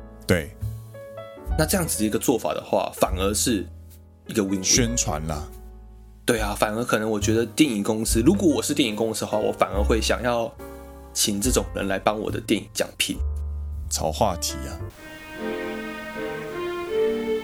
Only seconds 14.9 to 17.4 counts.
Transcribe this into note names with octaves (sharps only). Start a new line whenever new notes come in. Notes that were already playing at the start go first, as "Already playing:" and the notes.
D#4
F3 A3 C4
D#3 A3 C4
F4
D3 G3 A#3 D4 A4